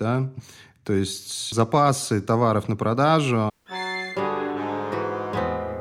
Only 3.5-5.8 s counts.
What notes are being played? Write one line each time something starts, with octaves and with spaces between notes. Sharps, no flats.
F#3 A6 C7
G2 D3 G3 F#4 G#4
G#2
E3 F#4
E2 A2 G#3 B3 C4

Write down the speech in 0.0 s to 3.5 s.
да. То есть запасы товаров на продажу,